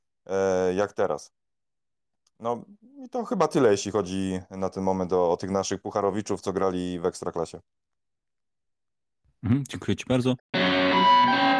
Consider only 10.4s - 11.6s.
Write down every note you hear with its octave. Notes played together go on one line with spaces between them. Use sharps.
F#2 F#3
B2 B5
C#4 G5